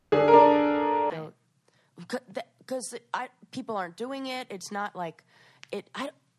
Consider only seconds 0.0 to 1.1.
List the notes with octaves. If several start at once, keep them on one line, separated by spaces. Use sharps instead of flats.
D3 G#4
A#4
D4